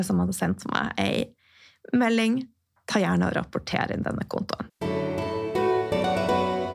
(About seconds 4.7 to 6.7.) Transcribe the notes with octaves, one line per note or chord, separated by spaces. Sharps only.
F#2 D3 F#3 A3 E4 A4
A2 A3 E4 A4
A2 A3 F#4 B4
F#2 F#3 B3 A4 D5
D5 F#5
B4 E5
F#2 F#3 B3 F#4 B4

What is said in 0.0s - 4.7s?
som hadde sendt meg ei melding, ta gjerne og rapporter inn denne kontoen.